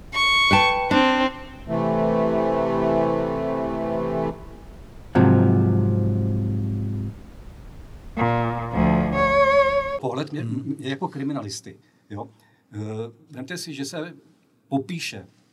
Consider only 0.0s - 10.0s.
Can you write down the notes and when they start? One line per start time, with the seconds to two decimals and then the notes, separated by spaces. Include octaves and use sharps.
0.14 C#6
0.51 B4 G5 A5
0.91 C4 D4
1.68 C3 E3 A3
5.15 G#2 C3 F3 F#3
8.17 A#2
8.72 D2 F3
9.15 C#5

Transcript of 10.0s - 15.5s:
Pohled mě, mě jako kriminalisty. Jo? Eh, Vemte si, že se popíše